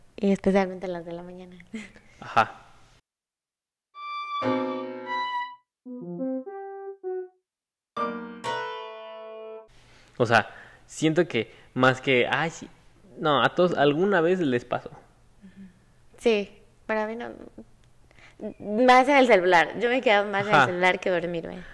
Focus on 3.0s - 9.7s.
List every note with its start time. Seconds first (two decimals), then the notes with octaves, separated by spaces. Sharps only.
3.98 D6
4.41 B2 C4 D#4
5.07 B5
5.85 B3
6.01 F3
6.18 C4
6.46 G4
7.03 F#4
7.97 B1 A#3 D6
8.44 A3 B4 A#5